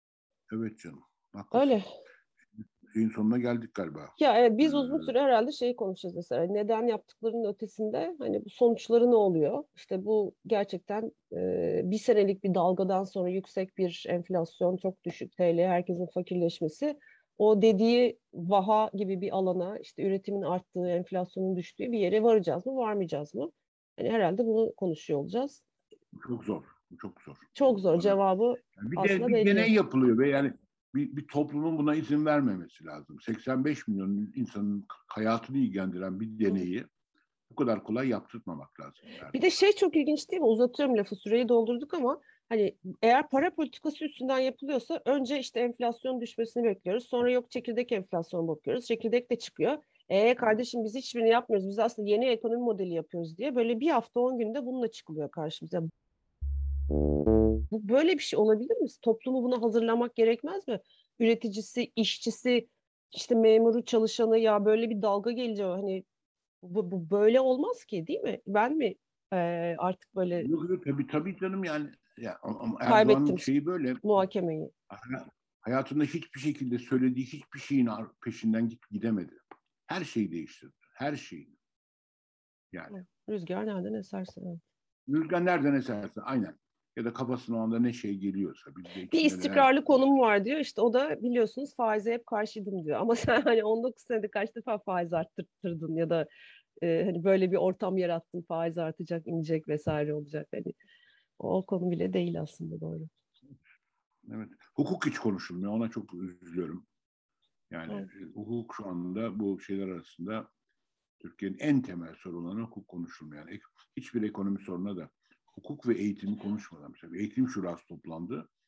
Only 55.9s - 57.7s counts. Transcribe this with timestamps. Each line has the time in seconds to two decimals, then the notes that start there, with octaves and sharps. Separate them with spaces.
56.42 C#2
56.90 D2
57.26 C#2 A2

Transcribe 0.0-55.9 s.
Evet canım. Haklısın. Öyle. Şeyin sonuna geldik galiba. Ya evet biz uzun süre herhalde şeyi konuşacağız mesela. Neden yaptıklarının ötesinde hani bu sonuçları ne oluyor? İşte bu gerçekten e, bir senelik bir dalgadan sonra yüksek bir enflasyon, çok düşük TL, herkesin fakirleşmesi o dediği vaha gibi bir alana işte üretimin arttığı, enflasyonun düştüğü bir yere varacağız mı, varmayacağız mı? Yani herhalde bunu konuşuyor olacağız. Çok zor. Çok zor. Çok zor. Cevabı yani bir aslında de, bir belli. deney yapılıyor ve yani bir, bir toplumun buna izin vermemesi lazım. 85 milyon insanın hayatını ilgilendiren bir deneyi bu kadar kolay yaptırmamak lazım. Bir de şey çok ilginç değil mi? Uzatıyorum lafı süreyi doldurduk ama hani eğer para politikası üstünden yapılıyorsa önce işte enflasyon düşmesini bekliyoruz. Sonra yok çekirdek enflasyon bakıyoruz. Çekirdek de çıkıyor. E kardeşim biz hiçbirini yapmıyoruz. Biz aslında yeni ekonomi modeli yapıyoruz diye böyle bir hafta on günde bununla çıkılıyor karşımıza.